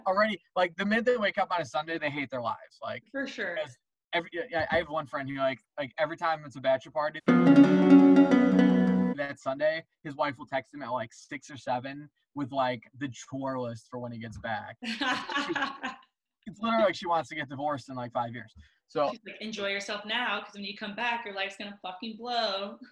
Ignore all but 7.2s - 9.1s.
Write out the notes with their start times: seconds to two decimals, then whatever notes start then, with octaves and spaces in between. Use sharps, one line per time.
7.28 F3 B3
7.46 D2 C#4
7.56 C#4
7.64 F#3 D4
7.82 F#3
7.90 C#4
7.99 F#3
8.16 F#2 C#4
8.31 F#2 B3
8.52 F#2
8.59 B3
8.69 F#2
8.87 F#2